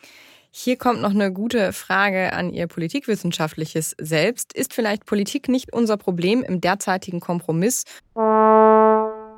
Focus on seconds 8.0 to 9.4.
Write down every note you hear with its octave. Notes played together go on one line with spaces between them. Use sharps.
A3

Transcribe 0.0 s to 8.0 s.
Hier kommt noch eine gute Frage an Ihr politikwissenschaftliches Selbst. Ist vielleicht Politik nicht unser Problem im derzeitigen Kompromiss